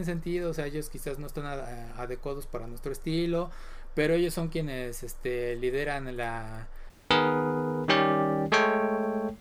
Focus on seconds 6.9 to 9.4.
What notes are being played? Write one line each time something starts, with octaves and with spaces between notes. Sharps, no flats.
D#3 B3 G#4 A#4 B4
D#3 G3 C#4 G4 D5
G#3 A3 A4 C#5 G5